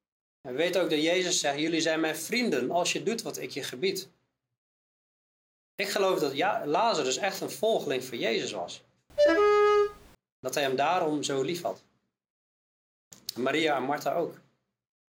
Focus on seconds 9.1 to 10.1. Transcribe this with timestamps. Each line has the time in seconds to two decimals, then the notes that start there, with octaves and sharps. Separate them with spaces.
9.18 D5
9.27 E4
9.36 G#4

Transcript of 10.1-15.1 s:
Dat hij hem daarom zo lief had. Maria en Martha ook.